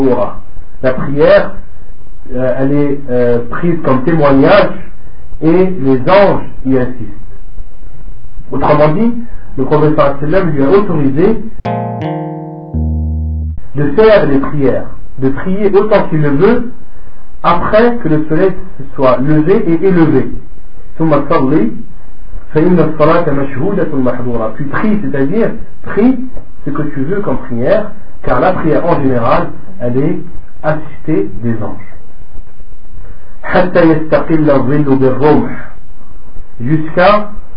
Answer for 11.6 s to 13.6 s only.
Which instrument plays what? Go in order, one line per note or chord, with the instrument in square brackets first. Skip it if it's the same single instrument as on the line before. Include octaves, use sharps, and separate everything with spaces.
[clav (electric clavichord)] A#2 F3 G#3
D#3 F3
[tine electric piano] D#2